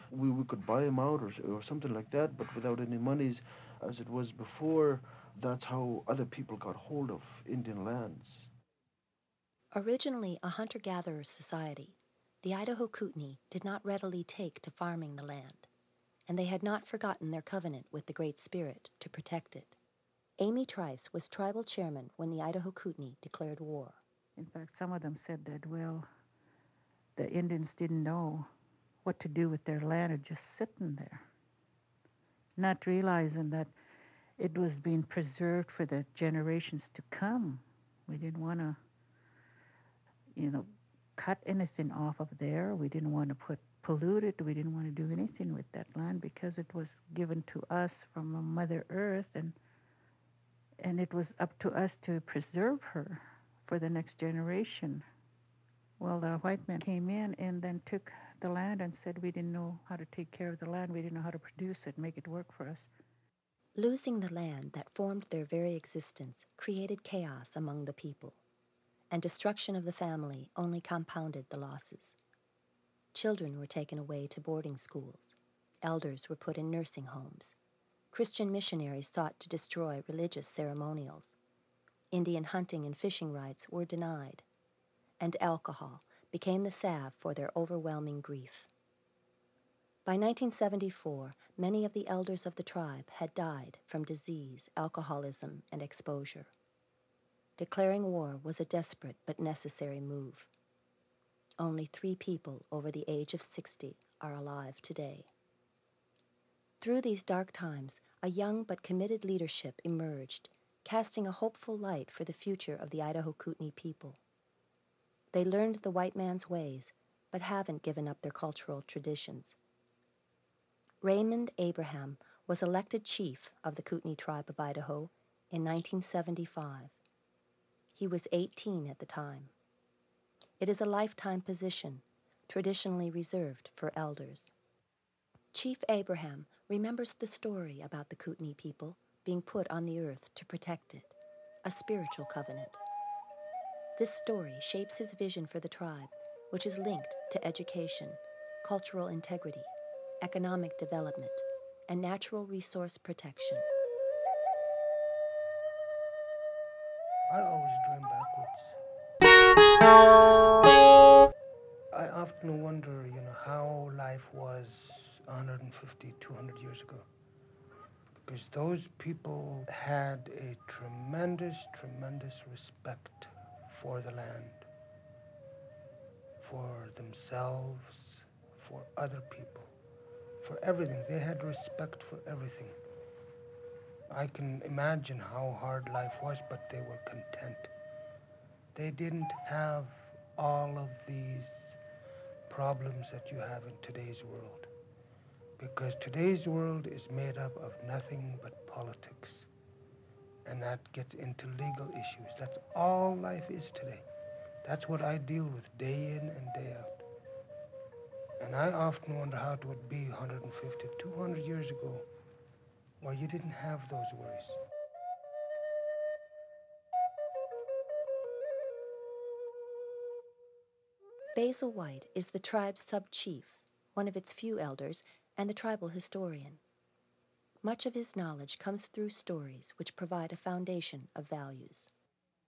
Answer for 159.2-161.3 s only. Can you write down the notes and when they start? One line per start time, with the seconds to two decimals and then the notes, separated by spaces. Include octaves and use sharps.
159.21 F#4 A#4
159.57 G#4
159.81 A3
160.63 C#4 G#4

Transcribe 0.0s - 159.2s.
we, we could buy them out or, or something like that, but without any monies, as it was before, that's how other people got hold of Indian lands. Originally a hunter gatherer society, the Idaho Kootenai did not readily take to farming the land, and they had not forgotten their covenant with the Great Spirit to protect it. Amy Trice was tribal chairman when the Idaho Kootenai declared war. In fact, some of them said that, well, the Indians didn't know what to do with their land, it just sitting there, not realizing that it was being preserved for the generations to come. We didn't want to you know, cut anything off of there. We didn't want to put pollute it. We didn't want to do anything with that land because it was given to us from Mother Earth, and and it was up to us to preserve her for the next generation. Well, the white men came in and then took the land and said we didn't know how to take care of the land. We didn't know how to produce it, make it work for us. Losing the land that formed their very existence created chaos among the people, and destruction of the family only compounded the losses. Children were taken away to boarding schools. Elders were put in nursing homes. Christian missionaries sought to destroy religious ceremonials. Indian hunting and fishing rights were denied. And alcohol became the salve for their overwhelming grief. By 1974, many of the elders of the tribe had died from disease, alcoholism, and exposure. Declaring war was a desperate but necessary move. Only three people over the age of 60 are alive today. Through these dark times, a young but committed leadership emerged, casting a hopeful light for the future of the Idaho Kootenai people. They learned the white man's ways, but haven't given up their cultural traditions. Raymond Abraham was elected chief of the Kootenai Tribe of Idaho in 1975. He was 18 at the time. It is a lifetime position, traditionally reserved for elders. Chief Abraham remembers the story about the Kootenai people being put on the earth to protect it, a spiritual covenant. This story shapes his vision for the tribe, which is linked to education, cultural integrity, economic development, and natural resource protection. I always dream backwards.